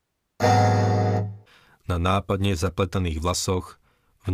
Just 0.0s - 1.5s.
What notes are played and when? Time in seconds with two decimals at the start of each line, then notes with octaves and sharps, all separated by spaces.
0.40 F2 G#2 B2 D#3 F#3